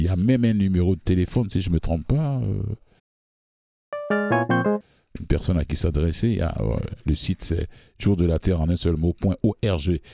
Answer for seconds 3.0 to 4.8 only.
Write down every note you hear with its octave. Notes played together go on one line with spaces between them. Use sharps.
D5
G#3 D5 F6 A6
A#2 B3 E4 F4 C#5 G#5
A#2 F3 C4 C5 C#6 G6
G#3 C5